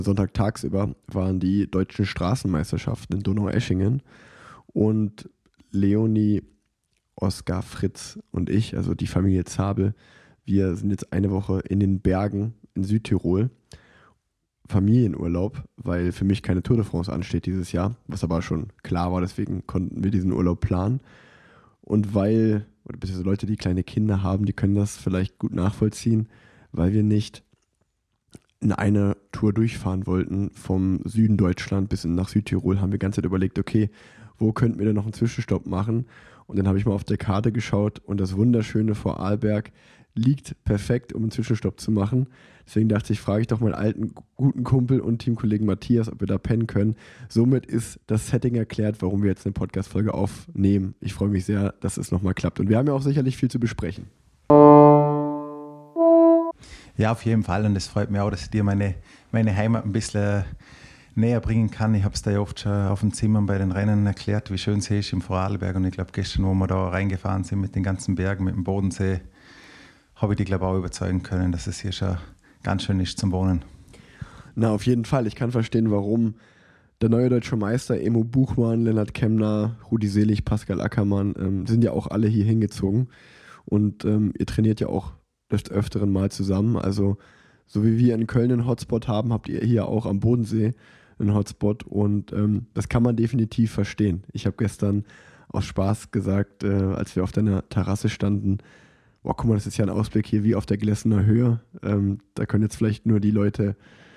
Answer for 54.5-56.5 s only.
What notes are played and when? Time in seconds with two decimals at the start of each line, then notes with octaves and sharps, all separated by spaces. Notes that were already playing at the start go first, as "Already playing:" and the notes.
Already playing: D3
55.97 E4